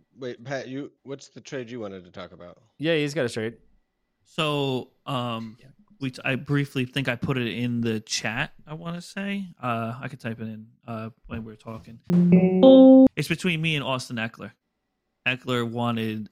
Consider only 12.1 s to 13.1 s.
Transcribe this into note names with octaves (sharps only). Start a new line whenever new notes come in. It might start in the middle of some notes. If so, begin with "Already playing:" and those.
Already playing: F3
F#3
C4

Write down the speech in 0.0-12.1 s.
wait, Pat, you what's the trade you wanted to talk about? yeah, he's got a trade. So, um, we I briefly think I put it in the chat. I want to say, uh, I could type it in uh when we are talking.